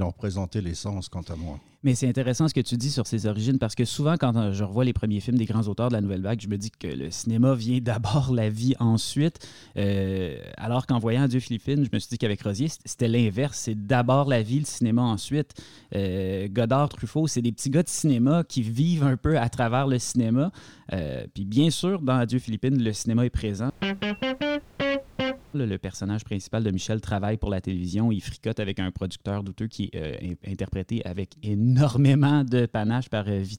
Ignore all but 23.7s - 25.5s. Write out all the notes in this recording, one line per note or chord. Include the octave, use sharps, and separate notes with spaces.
G3
G#3
C4
D4
C#4
C4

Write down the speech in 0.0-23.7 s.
en représentait l'essence, quant à moi. Mais c'est intéressant ce que tu dis sur ses origines parce que souvent, quand euh, je revois les premiers films des grands auteurs de la nouvelle vague, je me dis que le cinéma vient d'abord, la vie ensuite. Euh, alors qu'en voyant Dieu Philippine, je me suis dit qu'avec Rosier, c'était l'inverse. C'est d'abord la vie, le cinéma ensuite. Euh, Godard, Truffaut, c'est des petits gars de cinéma qui vivent un peu à travers le cinéma. Puis bien sûr, dans Adieu Philippine, le cinéma est présent.